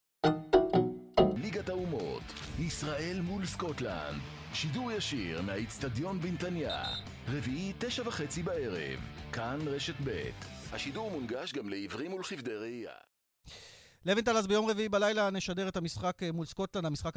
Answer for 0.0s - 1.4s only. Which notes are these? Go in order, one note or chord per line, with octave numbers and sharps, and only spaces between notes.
D#3 A#4 F#5 A5 C6 D#6
D4 E4 F#4 G4 A#4
B1 F#3
D#3 F#3 G3 A3 C4 D#4